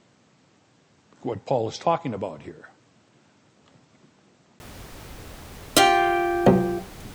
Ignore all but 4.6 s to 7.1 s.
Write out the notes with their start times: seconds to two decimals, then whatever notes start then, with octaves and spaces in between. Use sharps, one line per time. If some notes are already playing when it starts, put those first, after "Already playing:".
5.76 F4 G4 G5
6.47 B1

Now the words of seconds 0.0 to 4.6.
What Paul is talking about here.